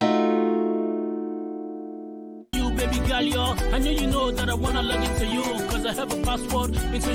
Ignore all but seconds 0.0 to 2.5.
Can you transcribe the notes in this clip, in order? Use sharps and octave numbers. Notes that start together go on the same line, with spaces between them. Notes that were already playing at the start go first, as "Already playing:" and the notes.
A3 D#4 F4 F#4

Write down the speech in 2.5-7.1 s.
you, baby girl, yo I know you know that I wanna log into you Cause I have a passport into